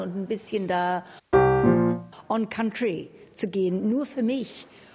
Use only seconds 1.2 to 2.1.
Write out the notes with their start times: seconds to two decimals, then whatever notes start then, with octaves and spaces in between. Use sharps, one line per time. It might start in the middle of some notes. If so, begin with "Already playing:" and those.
1.33 C2 G4
1.64 A#2 F3